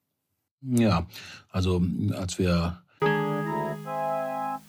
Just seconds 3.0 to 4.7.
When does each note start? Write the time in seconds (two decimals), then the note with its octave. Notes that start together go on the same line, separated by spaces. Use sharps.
3.02 D3 D#3 G#3 D4 G#4
3.45 D2 E4 A#5
3.86 C4 E5 G#5